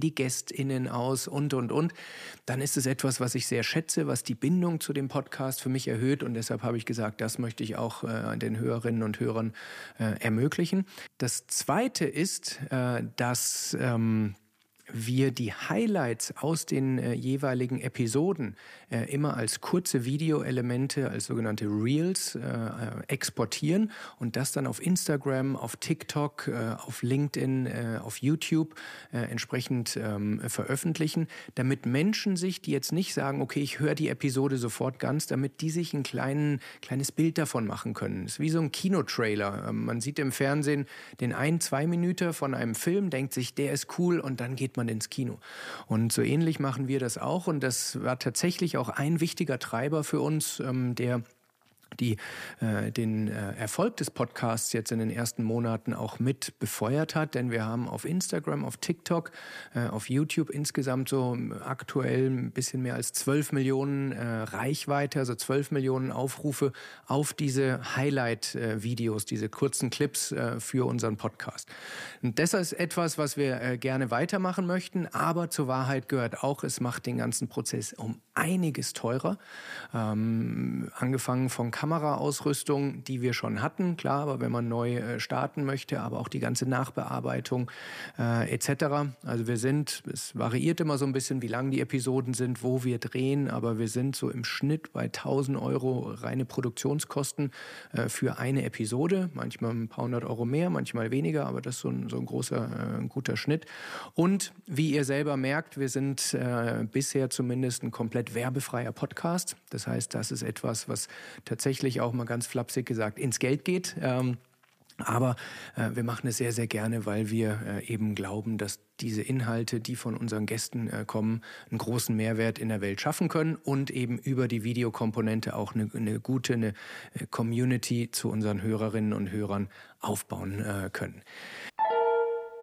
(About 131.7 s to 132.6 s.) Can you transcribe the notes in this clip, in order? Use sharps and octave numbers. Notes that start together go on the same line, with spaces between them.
A5
E5
A#4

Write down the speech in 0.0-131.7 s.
die GästInnen aus und, und, und, dann ist es etwas, was ich sehr schätze, was die Bindung zu dem Podcast für mich erhöht. Und deshalb habe ich gesagt, das möchte ich auch äh, den Hörerinnen und Hörern äh, ermöglichen. Das Zweite ist, äh, dass ähm, wir die Highlights aus den äh, jeweiligen Episoden äh, immer als kurze Videoelemente, als sogenannte Reels äh, äh exportieren und das dann auf Instagram, auf TikTok, äh, auf LinkedIn, äh, auf YouTube entsprechend ähm, veröffentlichen, damit Menschen sich, die jetzt nicht sagen, okay, ich höre die Episode sofort ganz, damit die sich ein kleinen, kleines Bild davon machen können. Es ist wie so ein Kinotrailer. Ähm, man sieht im Fernsehen den ein, zwei Minuten von einem Film, denkt sich, der ist cool und dann geht man ins Kino. Und so ähnlich machen wir das auch. Und das war tatsächlich auch ein wichtiger Treiber für uns, ähm, der die äh, den äh, Erfolg des Podcasts jetzt in den ersten Monaten auch mit befeuert hat, denn wir haben auf Instagram, auf TikTok, äh, auf YouTube insgesamt so aktuell ein bisschen mehr als 12 Millionen äh, Reichweite, also 12 Millionen Aufrufe auf diese Highlight-Videos, diese kurzen Clips äh, für unseren Podcast. Und das ist etwas, was wir äh, gerne weitermachen möchten, aber zur Wahrheit gehört auch, es macht den ganzen Prozess um einiges teurer, ähm, angefangen von Kameraausrüstung, die wir schon hatten, klar, aber wenn man neu äh, starten möchte, aber auch die ganze Nachbearbeitung äh, etc. Also wir sind, es variiert immer so ein bisschen, wie lang die Episoden sind, wo wir drehen, aber wir sind so im Schnitt bei 1000 Euro reine Produktionskosten äh, für eine Episode, manchmal ein paar hundert Euro mehr, manchmal weniger, aber das ist so ein, so ein großer, äh, guter Schnitt. Und wie ihr selber merkt, wir sind äh, bisher zumindest ein komplett werbefreier Podcast. Das heißt, das ist etwas, was tatsächlich tatsächlich auch mal ganz flapsig gesagt ins Geld geht. Ähm, aber äh, wir machen es sehr, sehr gerne, weil wir äh, eben glauben, dass diese Inhalte, die von unseren Gästen äh, kommen, einen großen Mehrwert in der Welt schaffen können und eben über die Videokomponente auch eine, eine gute eine äh, Community zu unseren Hörerinnen und Hörern aufbauen äh, können.